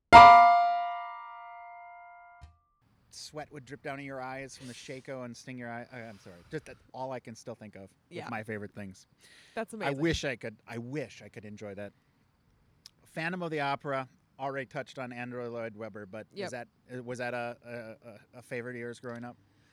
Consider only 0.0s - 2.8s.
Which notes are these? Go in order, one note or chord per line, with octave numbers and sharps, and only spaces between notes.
F5 A#5 B5 D6